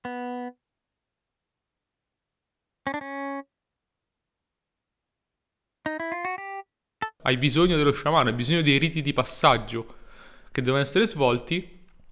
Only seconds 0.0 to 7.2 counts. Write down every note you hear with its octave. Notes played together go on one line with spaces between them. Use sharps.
B3
C#4
D4
C#4
D#4
E4
F4
F#4
G4
A4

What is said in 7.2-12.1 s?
Hai bisogno dello sciamano, hai bisogno dei riti di passaggio che devono essere svolti